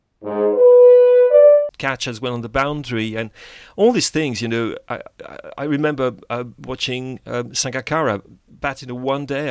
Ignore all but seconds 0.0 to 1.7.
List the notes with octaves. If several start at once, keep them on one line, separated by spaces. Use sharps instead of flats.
G#2
B4
D5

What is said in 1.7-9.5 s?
uh, catch as well on the boundary, and all these things. You know, I, I, I remember uh, watching um, Sangakkara bat in a one day